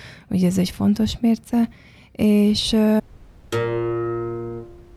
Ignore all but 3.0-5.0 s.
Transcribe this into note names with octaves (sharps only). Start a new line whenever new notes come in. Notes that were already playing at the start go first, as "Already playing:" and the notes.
A#2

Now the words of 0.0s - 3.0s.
Ugye ez egy fontos mérce. És